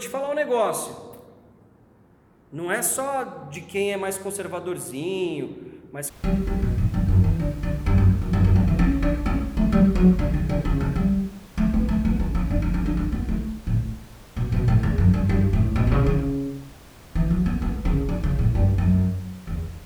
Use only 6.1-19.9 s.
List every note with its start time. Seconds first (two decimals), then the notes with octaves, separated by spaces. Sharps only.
6.24 G3
6.47 G3
6.62 B2
6.78 A2
6.94 G2
7.08 F#2
7.24 E3
7.39 D3
7.63 D3
7.86 G2
7.98 F#2
8.22 F#2
8.33 G2
8.44 F#2
8.56 G2
8.68 E3
8.79 C#4
9.02 D4
9.26 C#4
9.57 A3
9.72 G3
9.95 F#3
10.19 D3
10.34 C#3
10.49 D3
10.65 C#3
10.81 C#3
10.96 G3
11.58 A3
11.74 B3
11.89 A3
12.05 B3
12.20 C#4
12.35 C#4
12.50 D4
12.62 C#4
12.74 C#4
12.86 D4
12.97 C#4
13.12 B3
13.29 A3
13.67 A2
14.36 B2
14.52 B2
14.68 A2
14.83 E2
14.98 F#2
15.14 G2
15.29 G2
15.53 A2
15.76 B2
15.87 B2
15.91 C#3
16.06 C#3
17.15 E3
17.31 F#3
17.46 B3
17.62 B3
17.85 C#3
18.09 D3
18.23 C#3
18.39 A2
18.55 G2
18.78 F#2
19.47 E2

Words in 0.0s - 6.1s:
te falar um negócio, não é só de quem é mais conservadorzinho, mais